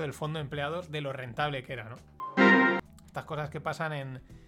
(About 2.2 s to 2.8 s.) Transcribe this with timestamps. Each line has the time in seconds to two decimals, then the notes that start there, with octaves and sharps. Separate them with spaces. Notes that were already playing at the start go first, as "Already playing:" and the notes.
Already playing: C6
2.37 G3 C4 F4 A#4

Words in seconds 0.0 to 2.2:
del fondo de empleados de lo rentable que era, ¿no?